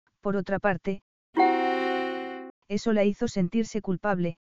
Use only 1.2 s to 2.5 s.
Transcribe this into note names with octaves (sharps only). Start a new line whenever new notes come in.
C4 E4 F#4 G4 F#5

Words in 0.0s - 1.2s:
por otra parte,